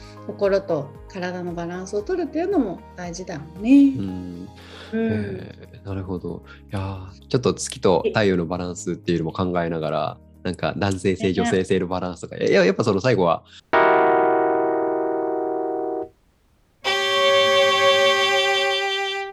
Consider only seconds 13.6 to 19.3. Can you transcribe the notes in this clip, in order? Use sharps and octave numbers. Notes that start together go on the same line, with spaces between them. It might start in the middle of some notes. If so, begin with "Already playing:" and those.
E4 F#4 G4 A#4 D#5 F#5
G4 C#5